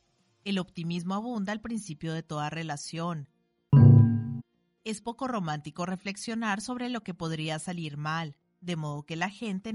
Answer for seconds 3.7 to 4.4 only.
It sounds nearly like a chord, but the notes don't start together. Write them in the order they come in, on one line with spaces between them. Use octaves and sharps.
C#3 A#3 A2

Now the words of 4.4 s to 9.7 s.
es poco romántico reflexionar sobre lo que podría salir mal, de modo que la gente